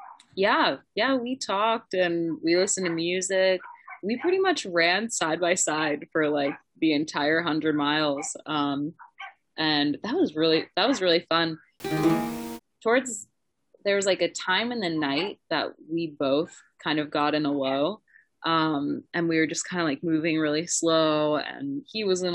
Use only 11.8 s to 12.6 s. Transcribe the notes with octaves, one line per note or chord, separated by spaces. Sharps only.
G4
D#3
G#3
E3
A#3